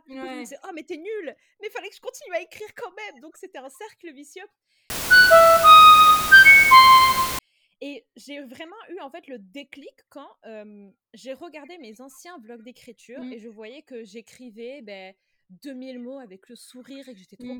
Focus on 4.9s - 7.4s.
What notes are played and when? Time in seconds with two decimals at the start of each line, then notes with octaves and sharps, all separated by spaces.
5.11 F#6
5.31 E5
5.63 D#6
6.32 G6
6.45 C#7
6.71 C6